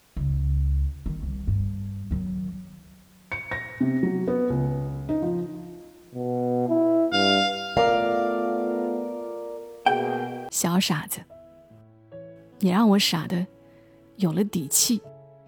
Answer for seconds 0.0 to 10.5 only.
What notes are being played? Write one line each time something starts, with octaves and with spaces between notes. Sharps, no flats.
C#2
D#3
C2
G2
D#3 F#3
C#7
A#6
C3
F#3
B3
C#2
D#4
F3
B2
E4
G2 F5
A3 B3 F4 A#4 D5 F5
B2 A#3 G#4 G5